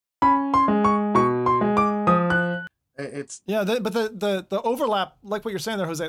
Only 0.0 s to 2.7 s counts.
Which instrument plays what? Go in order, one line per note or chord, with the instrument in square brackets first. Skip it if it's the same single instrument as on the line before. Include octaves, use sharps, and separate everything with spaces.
[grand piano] C#4 B5
C6
G#3
C#6
B2 C#6
C6
G#3
D6
F3 D#6
F#6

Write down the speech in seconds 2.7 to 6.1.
It- It's Yeah, the, but the, the the overlap, like what you're saying there, Jose,